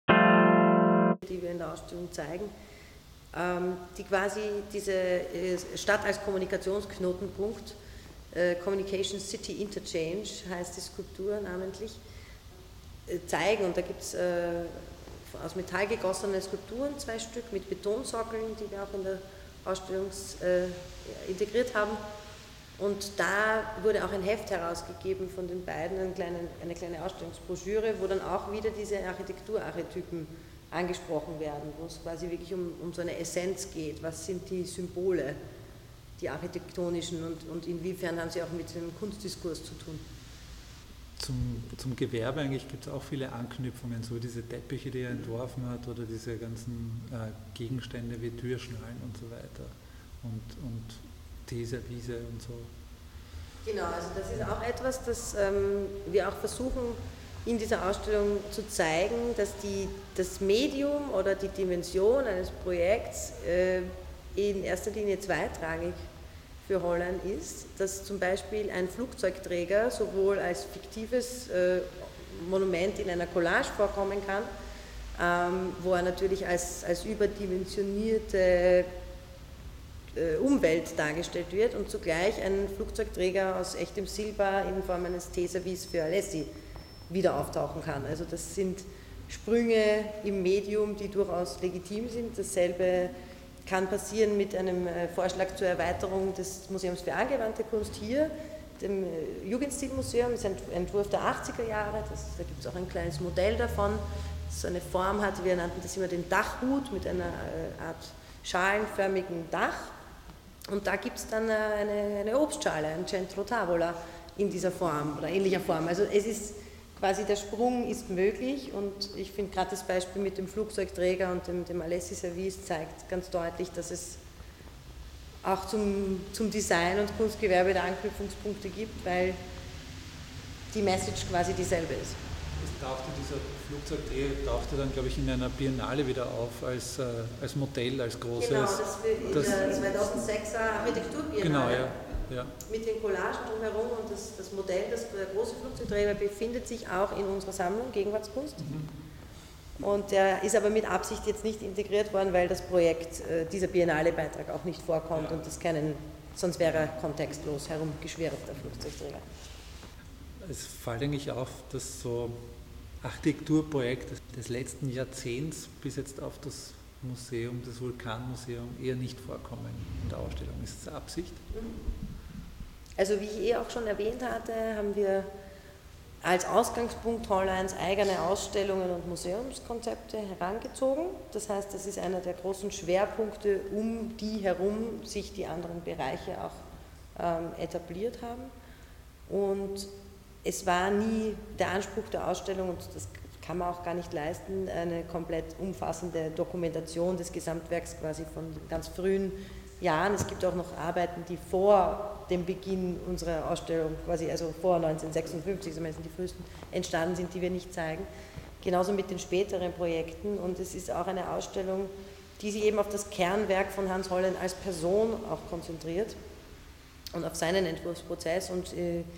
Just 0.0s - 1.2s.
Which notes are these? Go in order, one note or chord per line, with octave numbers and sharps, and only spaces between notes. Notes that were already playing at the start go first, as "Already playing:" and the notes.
F3 G3 A3 F4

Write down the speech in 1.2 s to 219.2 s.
die wir in der Ausstellung zeigen, ähm, die quasi diese äh, Stadt als Kommunikationsknotenpunkt, äh, Communication City Interchange heißt die Skulptur namentlich, äh, zeigen. Und da gibt es aus Metall gegossene Skulpturen, zwei Stück mit Betonsockeln, die wir auch in der Ausstellung äh, integriert haben. Und da wurde auch ein Heft herausgegeben von den beiden, eine kleine, eine kleine Ausstellungsbroschüre, wo dann auch wieder diese Architekturarchetypen angesprochen werden, wo es quasi wirklich um, um so eine Essenz geht. Was sind die Symbole, die architektonischen und, und inwiefern haben sie auch mit dem Kunstdiskurs zu tun? Zum, zum Gewerbe eigentlich gibt es auch viele Anknüpfungen, so diese Teppiche, die er entworfen hat, oder diese ganzen äh, Gegenstände wie Türschnallen und so weiter und, und Teserwiese und so. Genau, also das ist auch etwas, das ähm, wir auch versuchen in dieser Ausstellung zu zeigen, dass die, das Medium oder die Dimension eines Projekts äh, in erster Linie zweitrangig für Holland ist, dass zum Beispiel ein Flugzeugträger sowohl als fiktives äh, Monument in einer Collage vorkommen kann, ähm, wo er natürlich als, als überdimensionierte äh, Umwelt dargestellt wird und zugleich ein Flugzeugträger aus echtem Silber in Form eines Teservice für Alessi wieder auftauchen kann. Also das sind Sprünge im Medium, die durchaus legitim sind. Dasselbe kann passieren mit einem äh, Vorschlag zur Erweiterung des Museums für angewandte Kunst hier, dem äh, Jugendstilmuseum, das ist ein Entwurf der 80er Jahre, das, da gibt es auch ein kleines Modell davon, das so eine Form hat, wir nannten das immer den Dachhut mit einer äh, Art schalenförmigen Dach. Und da gibt es dann eine, eine Obstschale, ein Centro Tavola in dieser Form oder ähnlicher Form. Also es ist quasi der Sprung ist möglich und ich finde gerade das Beispiel mit dem Flugzeugträger und dem, dem Alessi Service zeigt ganz deutlich, dass es auch zum, zum Design und Kunstgewerbe da Anknüpfungspunkte gibt, weil die Message quasi dieselbe ist. Es tauchte dieser Flugzeugträger tauchte dann, glaube ich, in einer Biennale wieder auf als, äh, als Modell, als großes. Genau, das in das, der 2006er Architekturbiennale. Genau, ja ja. mit den Collagen drumherum und das, das Modell, das der große Flugzeugträger befindet sich auch in unserer Sammlung Gegenwartskunst. Mhm. Und der ist aber mit Absicht jetzt nicht integriert worden, weil das Projekt, äh, dieser Biennale-Beitrag auch nicht vorkommt ja. und das keinen, sonst wäre er kontextlos herumgeschwirrt, der Flugzeugträger. Es fällt eigentlich auf, dass so Architekturprojekte des letzten Jahrzehnts bis jetzt auf das Museum, das Vulkanmuseum, eher nicht vorkommen in der Ausstellung. Ist das Absicht? Mhm. Also wie ich eh auch schon erwähnt hatte, haben wir als Ausgangspunkt Holleins eigene Ausstellungen und Museumskonzepte herangezogen. Das heißt, das ist einer der großen Schwerpunkte, um die herum sich die anderen Bereiche auch ähm, etabliert haben. Und es war nie der Anspruch der Ausstellung, und das kann man auch gar nicht leisten, eine komplett umfassende Dokumentation des Gesamtwerks quasi von ganz frühen Jahren. Es gibt auch noch Arbeiten, die vor dem Beginn unserer Ausstellung, quasi also vor 1956, so sind die frühesten, entstanden sind, die wir nicht zeigen. Genauso mit den späteren Projekten. Und es ist auch eine Ausstellung, die sich eben auf das Kernwerk von Hans Hollein als Person auch konzentriert und auf seinen Entwurfsprozess und äh,